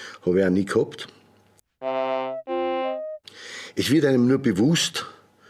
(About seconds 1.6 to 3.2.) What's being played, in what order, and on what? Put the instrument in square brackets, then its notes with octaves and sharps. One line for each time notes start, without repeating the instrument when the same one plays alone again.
[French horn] C3 [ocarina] E5
[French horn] C4 [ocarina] F4
[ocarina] D#5